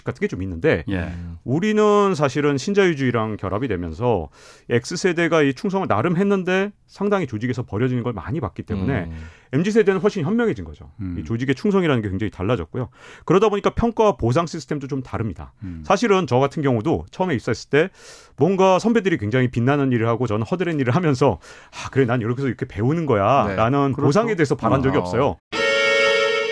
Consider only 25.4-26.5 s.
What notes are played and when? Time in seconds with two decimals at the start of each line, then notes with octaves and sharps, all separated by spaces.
25.53 A4 A#4 C#5